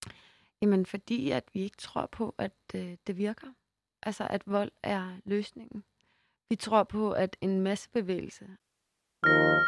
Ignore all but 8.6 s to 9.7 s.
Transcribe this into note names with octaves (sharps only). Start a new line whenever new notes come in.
D#2 D#3 F3 F6 A#6